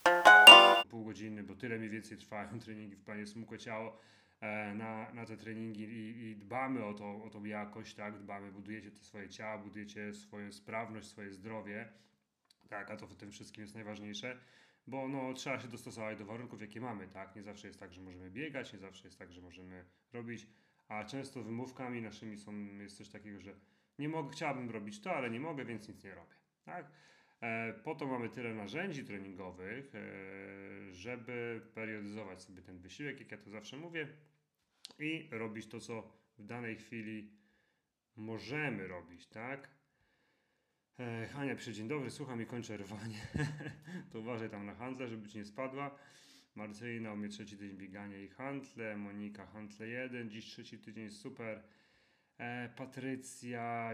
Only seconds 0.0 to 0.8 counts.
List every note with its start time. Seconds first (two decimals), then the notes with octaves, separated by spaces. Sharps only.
0.06 F3
0.25 G#3 F#5
0.47 G3 B3 F4 F7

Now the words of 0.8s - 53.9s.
pół godziny, bo tyle mniej więcej trwają treningi w planie smukłe ciało, E, na, na te treningi i, i, dbamy o, to, o tą jakość, tak, dbamy, budujecie te swoje ciała, budujecie swoją sprawność, swoje zdrowie, tak, a to w tym wszystkim jest najważniejsze, bo no, trzeba się dostosować do warunków, jakie mamy, tak, nie zawsze jest tak, że możemy biegać, nie zawsze jest tak, że możemy robić, a często wymówkami naszymi są, jest coś takiego, że nie mogę, chciałbym robić to, ale nie mogę, więc nic nie robię, tak, po to mamy tyle narzędzi treningowych, e, żeby periodyzować sobie ten wysiłek, jak ja to zawsze mówię, i robić to, co w danej chwili możemy robić, tak? E, Hania, przy dzień dobry, słucham i kończę rwanie. to uważaj tam na handle, żeby ci nie spadła. Marcelina u mnie trzeci tydzień biegania i handle. Monika handle 1, dziś trzeci tydzień, super. E, Patrycja,